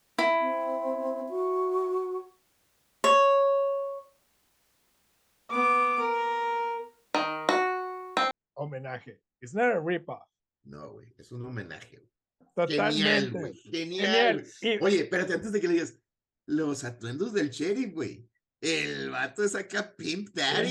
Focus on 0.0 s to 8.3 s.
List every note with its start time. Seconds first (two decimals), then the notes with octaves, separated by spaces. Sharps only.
0.19 E4
0.41 C4
1.29 F#4
3.04 C#5
5.50 B3 D6
5.99 A#4
7.14 D#3
7.49 F#4
8.17 C4